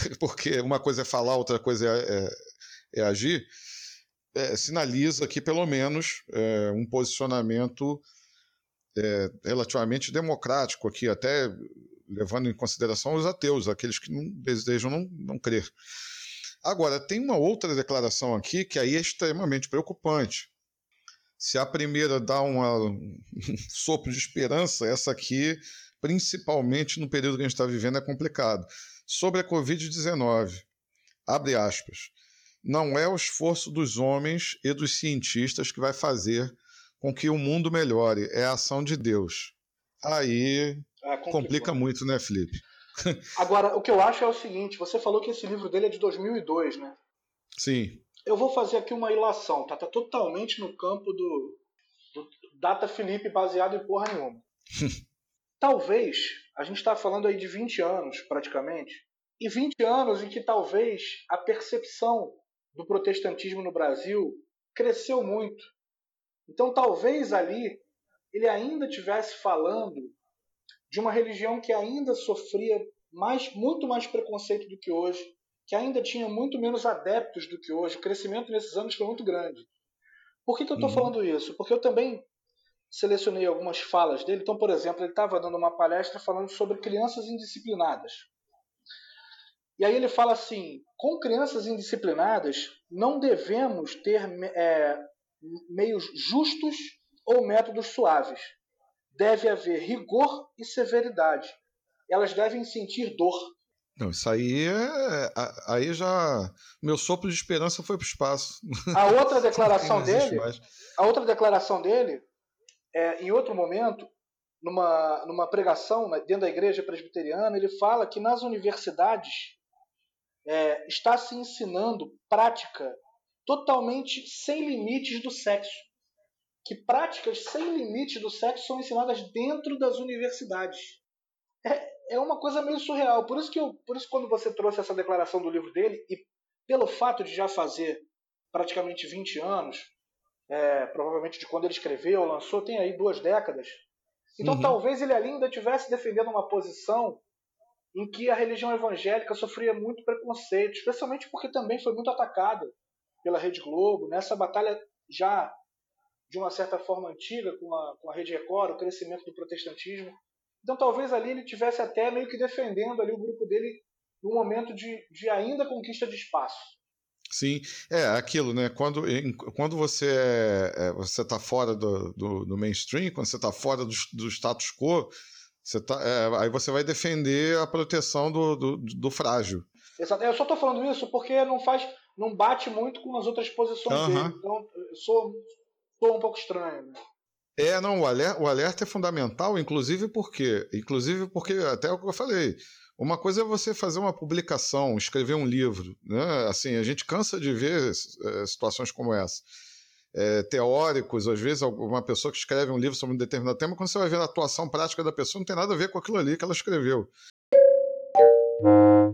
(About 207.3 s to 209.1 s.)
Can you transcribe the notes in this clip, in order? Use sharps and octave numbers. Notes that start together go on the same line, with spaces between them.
C5 C#5
A#4 D5 G5
G#2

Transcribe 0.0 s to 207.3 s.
porque uma coisa é falar, outra coisa é, é, é agir, é, sinaliza que, pelo menos, é, um posicionamento relativamente democrático aqui, até levando em consideração os ateus, aqueles que não desejam não, não crer. Agora, tem uma outra declaração aqui que aí é extremamente preocupante. Se a primeira dá uma, um sopro de esperança, essa aqui, principalmente no período que a gente está vivendo, é complicado. Sobre a Covid-19, abre aspas, não é o esforço dos homens e dos cientistas que vai fazer com que o mundo melhore, é a ação de Deus. Aí ah, complica muito, né, Felipe? Agora, o que eu acho é o seguinte: você falou que esse livro dele é de 2002, né? Sim. Eu vou fazer aqui uma ilação, tá? Tá totalmente no campo do, do Data Felipe baseado em porra nenhuma. talvez, a gente está falando aí de 20 anos, praticamente, e 20 anos em que talvez a percepção do protestantismo no Brasil cresceu muito. Então, talvez ali ele ainda estivesse falando de uma religião que ainda sofria mais, muito mais preconceito do que hoje, que ainda tinha muito menos adeptos do que hoje. O crescimento nesses anos foi muito grande. Por que, que eu estou uhum. falando isso? Porque eu também selecionei algumas falas dele. Então, por exemplo, ele estava dando uma palestra falando sobre crianças indisciplinadas. E aí ele fala assim: com crianças indisciplinadas, não devemos ter é, meios justos ou métodos suaves deve haver rigor e severidade. Elas devem sentir dor. Não, isso aí é. Aí já. Meu sopro de esperança foi para o espaço. A outra declaração dele. A outra declaração dele, é, em outro momento, numa, numa pregação né, dentro da igreja presbiteriana, ele fala que nas universidades é, está se ensinando prática totalmente sem limites do sexo que práticas sem limite do sexo são ensinadas dentro das universidades. É, é uma coisa meio surreal. Por isso que eu, por isso quando você trouxe essa declaração do livro dele e pelo fato de já fazer praticamente 20 anos, é, provavelmente de quando ele escreveu, lançou, tem aí duas décadas. Então uhum. talvez ele ali ainda estivesse defendendo uma posição em que a religião evangélica sofria muito preconceito, especialmente porque também foi muito atacada pela Rede Globo, nessa batalha já de uma certa forma antiga com a, com a Rede Record, o crescimento do protestantismo. Então talvez ali ele tivesse até meio que defendendo ali o grupo dele no momento de, de ainda conquista de espaço. Sim, é aquilo, né? Quando, quando você é, é você está fora do, do, do, mainstream, quando você está fora do, do status quo, você tá, é, aí você vai defender a proteção do, do, do frágil. Exato. Eu só estou falando isso porque não faz, não bate muito com as outras posições uhum. dele. Então, sou, sou um pouco estranho. Né? É, não, o alerta, o alerta é fundamental, inclusive porque, inclusive porque até o que eu falei, uma coisa é você fazer uma publicação, escrever um livro, né? Assim, a gente cansa de ver é, situações como essa. É, teóricos, às vezes uma pessoa que escreve um livro sobre um determinado tema, quando você vai ver a atuação prática da pessoa, não tem nada a ver com aquilo ali que ela escreveu.